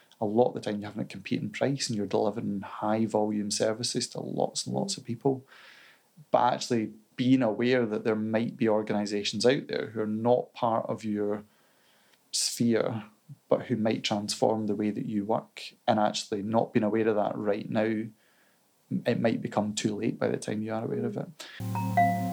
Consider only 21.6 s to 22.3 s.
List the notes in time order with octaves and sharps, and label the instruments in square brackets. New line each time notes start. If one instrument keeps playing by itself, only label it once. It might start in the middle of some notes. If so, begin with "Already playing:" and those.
Already playing: [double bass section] A2 F#3 C4
[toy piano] A#5
F5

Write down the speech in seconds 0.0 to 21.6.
a lot of the time you're having a competing price and you're delivering high volume services to lots and lots of mm. people. But actually being aware that there might be organisations out there who are not part of your sphere but who might transform the way that you work and actually not being aware of that right now it might become too late by the time you are aware of it.